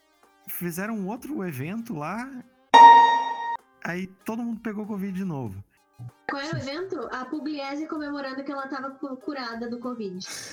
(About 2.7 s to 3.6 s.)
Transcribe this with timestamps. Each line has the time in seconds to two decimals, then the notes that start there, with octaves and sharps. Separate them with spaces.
2.74 A#5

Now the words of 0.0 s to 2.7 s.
fizeram um outro evento lá,